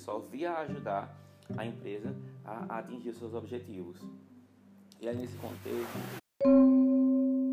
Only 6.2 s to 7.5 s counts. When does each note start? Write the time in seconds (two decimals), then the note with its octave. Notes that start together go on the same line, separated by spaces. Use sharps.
6.41 C4 C#5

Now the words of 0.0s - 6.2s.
só vir a ajudar a empresa a, atingir seus objetivos? E aí, nesse contexto,